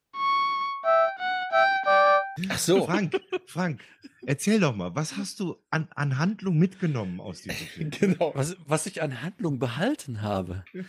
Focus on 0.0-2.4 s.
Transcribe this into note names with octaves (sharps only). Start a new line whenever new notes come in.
C#6
E5 G5
F#5
E5 G5
D5 G5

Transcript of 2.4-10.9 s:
Ach so. Frank, Frank, erzähl doch mal, was hast du an, an Handlung mitgenommen aus diesem Film? Genau. Was, was ich an Handlung behalten habe.